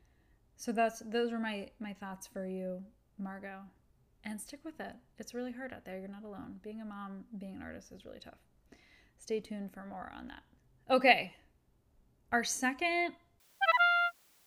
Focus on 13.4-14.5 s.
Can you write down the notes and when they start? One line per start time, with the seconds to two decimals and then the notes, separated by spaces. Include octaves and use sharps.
13.61 G5
13.67 E5
13.73 B5
13.78 F5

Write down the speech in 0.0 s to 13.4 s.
So that's those were my my thoughts for you Margot, and stick with it. It's really hard out there. You're not alone. Being a mom, being an artist is really tough. Stay tuned for more on that. Okay, our second